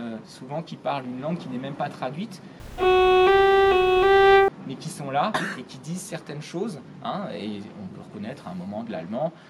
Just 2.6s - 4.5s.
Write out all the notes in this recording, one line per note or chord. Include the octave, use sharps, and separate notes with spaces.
F#4
G4
F#4
G4